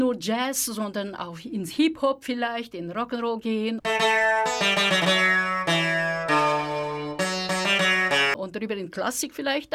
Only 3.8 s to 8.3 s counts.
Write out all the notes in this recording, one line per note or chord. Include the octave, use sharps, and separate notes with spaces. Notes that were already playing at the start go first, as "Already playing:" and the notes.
A3
A3
B3
G3
G3
F#3
E3
F#3
E3
D3
F#3
F#3
G3
F#3
C#3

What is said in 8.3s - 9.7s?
und darüber in Klassik vielleicht